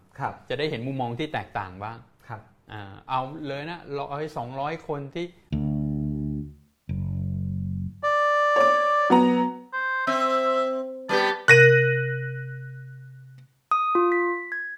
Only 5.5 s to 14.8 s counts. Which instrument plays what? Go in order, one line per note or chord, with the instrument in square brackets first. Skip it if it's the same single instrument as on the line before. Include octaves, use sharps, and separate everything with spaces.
[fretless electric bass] D2
F#1
[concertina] D5
[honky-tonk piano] C#5 D6
F#3 B3 A#5
[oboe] C5
[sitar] C4 [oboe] E5
[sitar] G3 B3 G4 [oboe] A5
[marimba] C3 A#4 [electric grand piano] F#6 A#6 D#7
[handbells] D#6
F4
B6
G#6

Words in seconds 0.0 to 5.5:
ครับ จะได้เห็นมุมมองที่แตกต่างบ้างครับอ่าเอาเลยนะร้อยสองร้อยคนที่